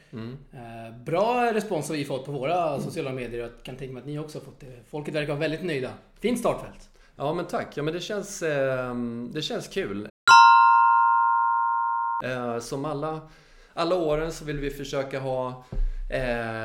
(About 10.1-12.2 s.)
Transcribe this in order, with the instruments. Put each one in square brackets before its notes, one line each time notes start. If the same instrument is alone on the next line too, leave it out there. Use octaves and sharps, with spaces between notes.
[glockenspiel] A#5 C6 F6